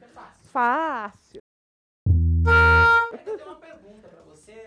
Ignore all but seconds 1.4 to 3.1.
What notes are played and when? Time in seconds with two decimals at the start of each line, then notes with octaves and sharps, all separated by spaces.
2.06 E2
2.47 A#4